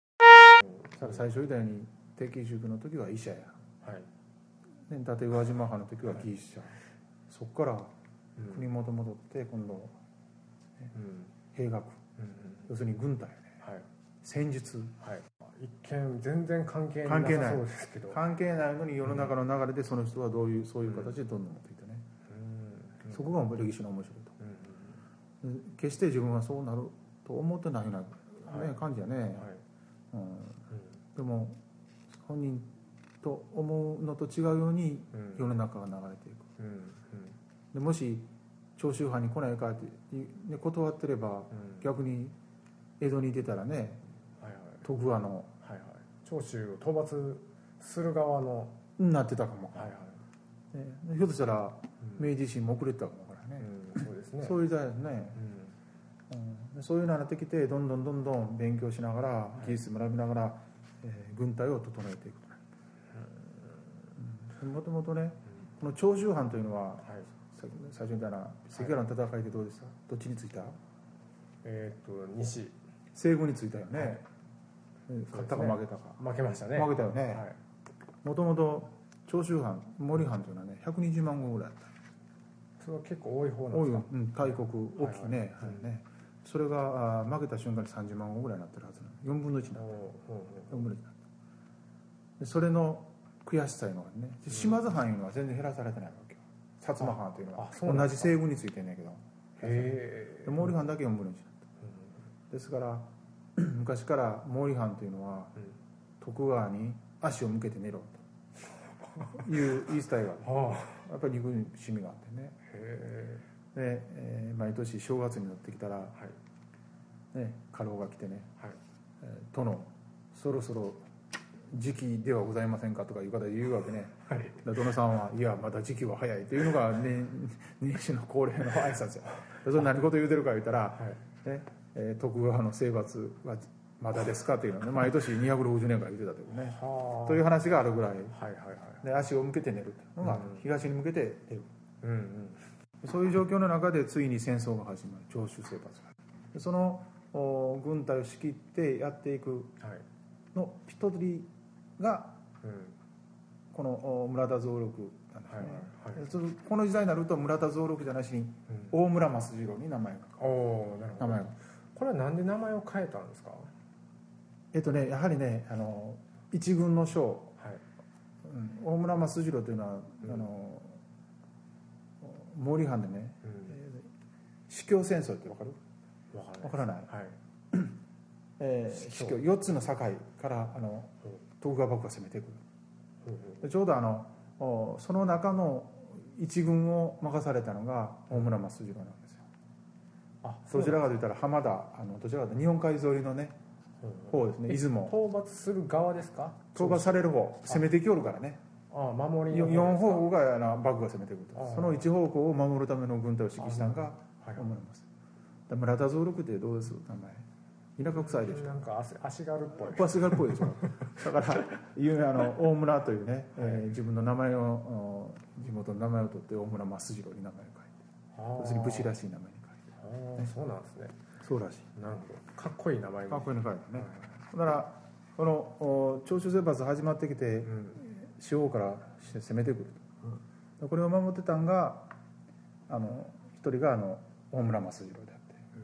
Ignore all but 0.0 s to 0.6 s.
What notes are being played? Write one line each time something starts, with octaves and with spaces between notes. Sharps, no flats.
A#4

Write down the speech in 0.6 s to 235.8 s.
ほう最初言ったように定期塾の時は医者や。はい。で伊達宇和島派の時は技術者、そこから国元戻って今度うん。兵学。うん要するに軍隊やね。はい。戦術。はい。一見全然関係な関係ないさそうですけど。関係ない。のに世の中の流れでその人はどういうそういう形でどんどん持っていったね、うん。そこが歴史の面白いと。決して自分はそうなると思ってないような、ねはい。感じやね、はい。うん、でも本人と思うのと違うようにうん。世の中が流れていくでもし長州藩に来ないかって、ね、断ってれば、ん。逆に江戸にいてたらねはいはい。徳川のはいはい。長州を討伐する側のなってたかも、はいはい。ねひょっとしたら明治維新も遅れてたかもわからね、うんそうですね。そういう時代ですね、うん。そういうのになってきてどんどんどんどん勉強しながら技術学びながら、えー軍隊を整えていく。ともともとねこの長州藩というのははい。さ最初みたいな関ヶ原の戦いでどうでした？どっちについた？えっ、と西。西軍についたよね、はい。うん勝ったか負けたか。負けましたね。負けたよね。はい、もともと 長州藩森藩というのはね120万石ぐらいあった。それは結構多い方なん多いよ、ですかうん、大国大きいね,、はい。はいね。それがあー負けた瞬間に30万石ぐらいになってるはずなの。4分の1になった。4分の1になった。でそれの悔しさいうのがねで島津藩いうのは全然減らされてないわけ。よ薩摩藩というのは同じ西軍についてんねんけど。う へで毛利藩だけ4分の1になっ た。ですから昔から毛利藩というのは徳川に足を向けて寝ろと。いう言 い伝えがある。はあ。やっぱり憎しみがあってね。へで、えー毎年正月になってきたら、えはい。ね、家老が来てね。はい「えー殿そろそろ時期ではございませんか」とかいう方で言うわけね。はい。で殿さんは「いやまだ時期は早い」というのが年年始の恒例の挨拶や。でそれ何事言うてるか言ったら、はい。ねえー徳川の征伐はまだですかというのをね。毎年260年間言ってたというね。はあ。という話があるぐらい。はいはいはい。で足を向けて寝るというのがうん。東に向けて寝る。うんうん。そういう状況の中でついに戦争が始まる。長州征伐が。でそのお軍隊を仕切ってやっていくはい。の一人がうん。このお村田蔵六なんですね、はいはいこの時代になると村田蔵六じゃなしにうん。大村益次郎に名前が。おおなるほど。名前が。これはなんで名前を変えたんですか？えっとねやはりねあの一軍の将、はい。うん。大村益次郎というのは、うん。あの毛利藩でね、うん。えー司教戦争ってわかる？わからないわからない。はい。えー、司教。司教。4つの境 からあの徳川幕府が攻めてくる。ちょうどあのおその中の一軍を任されたのが大村益次郎なんですよ。あどちらかといったら浜田あのどちらかというと日本海沿いのね方ですね出雲。討伐する側ですか？討伐される方。攻めてきおるからね。ああ守りの4ですか？方向があの幕府が攻めてくると。その一方向を守るための軍隊を指揮したのが大村益で村田蔵六ってどうです？名前田舎臭いでしょ。なんか足足軽っぽい。バスガルっぽいでしょ。だから有名あの大村というね、えー自分の名前をお地元の名前を取って大村益次郎に名前を書いて。あ要するに武士らいしい名前に書いて。ああそうなんですね。そうらしい。なるほどかっこいい名前に。かっこいいの書い。てねだからこのお長州征伐始まってきて、うん。四方から攻めてくると、これを守ってたんがあの一人があの大村益次郎であっ